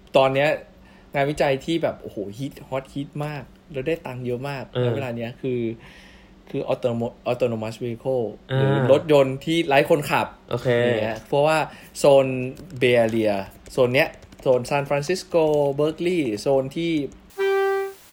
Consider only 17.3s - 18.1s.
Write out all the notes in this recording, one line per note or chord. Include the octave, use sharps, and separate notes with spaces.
G4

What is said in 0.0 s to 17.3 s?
ตอนเนี้ย งานวิจัยที่แบบโอ้โหฮิต hot ฮิตมาก แล้วได้ตังค์เยอะมากในเวลาเนี้ยคือ คือ autonomous autonomous vehicle หรือรถยนต์ที่ไร้คนขับโอเคอย่างเงี้ยเพราะว่าโซน Bay Area โซนเนี้ยโซนซานฟรานซิสโกเบิร์กลีย์โซนที่